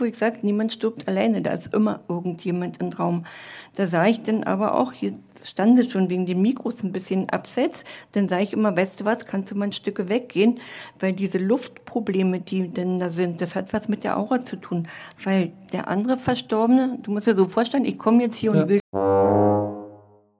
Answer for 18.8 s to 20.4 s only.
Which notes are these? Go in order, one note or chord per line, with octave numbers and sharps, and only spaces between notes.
G2
G#2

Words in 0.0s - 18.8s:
ich sage, niemand stirbt alleine. Da ist immer irgendjemand im Raum. Da sah ich dann aber auch, hier stand es schon wegen den Mikros ein bisschen abseits, dann sage ich immer, weißt du was, kannst du mal ein Stück weggehen, weil diese Luftprobleme, die denn da sind, das hat was mit der Aura zu tun. Weil der andere Verstorbene, du musst dir so vorstellen, ich komme jetzt hier Ja. und will